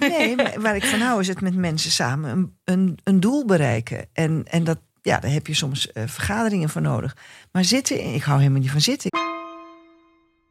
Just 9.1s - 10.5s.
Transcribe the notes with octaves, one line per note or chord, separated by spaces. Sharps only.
E4 C6 D#6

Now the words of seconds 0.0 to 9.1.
Nee, maar waar ik van hou is het met mensen samen een, een, een doel bereiken. En, en dat, ja, daar heb je soms eh, vergaderingen voor nodig. Maar zitten, ik hou helemaal niet van zitten.